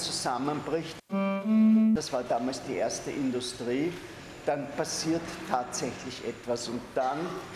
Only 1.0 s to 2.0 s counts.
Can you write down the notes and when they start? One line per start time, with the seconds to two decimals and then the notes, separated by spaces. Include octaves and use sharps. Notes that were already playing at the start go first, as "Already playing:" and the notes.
1.11 G3
1.46 A3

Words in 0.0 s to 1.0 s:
zusammenbricht,